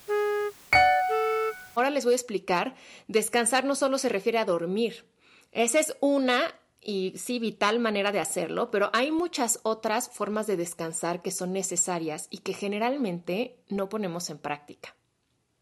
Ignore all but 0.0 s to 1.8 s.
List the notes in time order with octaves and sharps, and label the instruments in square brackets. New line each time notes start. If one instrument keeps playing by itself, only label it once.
[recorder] G#4
[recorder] D5 [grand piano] F#5 C#7
[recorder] A4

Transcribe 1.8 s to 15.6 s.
ahora les voy a explicar, descansar no solo se refiere a dormir. Esa es una y sí, vital manera de hacerlo, pero hay muchas otras formas de descansar que son necesarias y que generalmente no ponemos en práctica.